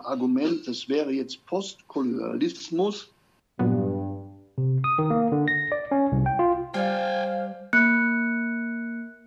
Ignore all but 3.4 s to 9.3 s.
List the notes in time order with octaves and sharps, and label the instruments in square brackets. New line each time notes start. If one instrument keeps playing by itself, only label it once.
[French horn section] G2 [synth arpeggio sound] A#2 F#3 B3
[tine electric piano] C3
D#6
D#3
A#3
D3
A#6
D5
C#4
C2
G5
F4
[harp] G3 D5 [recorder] C5 [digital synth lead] F5 [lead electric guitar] G5 G#5
[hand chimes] A#3 F#6 C#7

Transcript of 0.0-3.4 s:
Argument, das wäre jetzt Postkolonialismus,